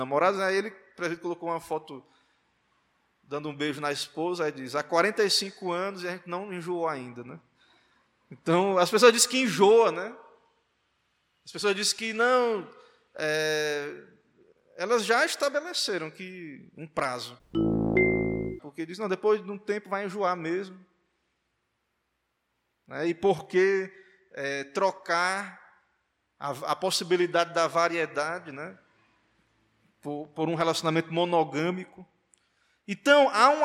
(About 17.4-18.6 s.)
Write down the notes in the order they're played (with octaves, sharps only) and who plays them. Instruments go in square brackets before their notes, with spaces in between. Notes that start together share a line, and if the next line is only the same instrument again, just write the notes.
[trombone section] A1 [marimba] E4
[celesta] F#4 C7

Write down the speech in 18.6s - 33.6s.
porque dizem, não, depois de um tempo vai enjoar mesmo. Né? E por que é, trocar a, a, possibilidade da variedade né? por, por um relacionamento monogâmico? Então, há um